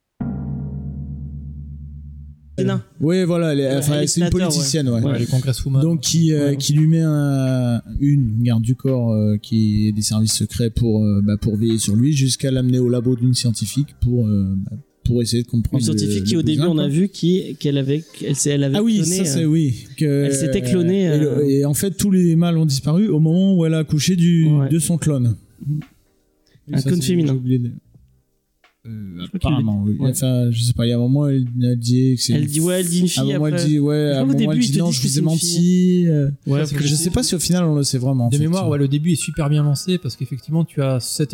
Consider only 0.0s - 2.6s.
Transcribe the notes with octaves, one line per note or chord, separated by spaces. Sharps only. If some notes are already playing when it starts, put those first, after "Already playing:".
D2 C#3 G3 A#3